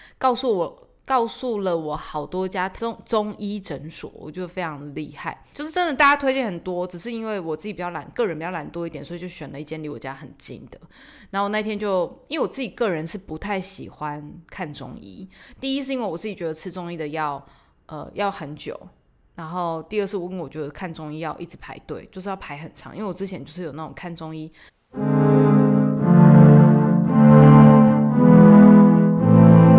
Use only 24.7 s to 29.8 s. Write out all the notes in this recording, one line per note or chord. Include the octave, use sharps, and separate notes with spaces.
D3 G#3 C4
D3 F3 A3
D3 A3 C4
E3 G#3 B3
A2 E3 A3 C4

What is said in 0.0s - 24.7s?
告诉我告诉了我好多家中中医诊所，我觉得非常厉害。就是真的大家推荐很多，只是因为我自己比较懒，个人比较懒多一点，所以就选了一间离我家很近的。然后那天就因为我自己个人是不太喜欢看中医，第一是因为我自己觉得吃中医的药。呃，要很久，然后第二是，我我觉得看中医要一直排队，就是要排很长。因为我之前就是有那种看中医，